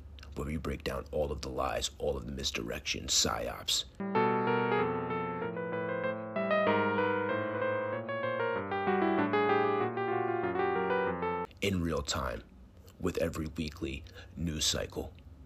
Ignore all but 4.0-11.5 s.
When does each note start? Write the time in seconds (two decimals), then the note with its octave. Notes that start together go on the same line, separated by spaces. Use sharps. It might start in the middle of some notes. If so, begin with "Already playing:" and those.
Already playing: A2 G3
4.15 B2 A4
4.47 B2 A#4
4.72 G#4
4.78 F2 A4
5.10 F3 A4
5.41 A2 A#4
5.56 B4
5.72 A2 B4
5.89 C5
6.03 A2 C5
6.36 G3 E5
6.51 D#5
6.67 G#2 A#4
6.98 G#2 B4
7.29 A2 C5
7.55 B4
7.60 A2 C5
7.93 A#2 C#5
8.09 C#5
8.23 A#2 C5
8.40 A#4
8.56 G2
8.71 G4
8.87 G3 F#4
9.02 E4
9.18 A2 D4
9.33 G#4
9.49 A2 G4
9.64 G4
9.80 A#2 F#4
9.97 G4
10.08 F4
10.12 A#2 F#4
10.28 F4
10.43 F#2 F4
10.55 F#4
10.59 G4
10.75 F#3 A#4
10.90 B4
11.07 F2
11.22 A4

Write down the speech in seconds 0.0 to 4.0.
where we break down all of the lies, all of the misdirections, psyops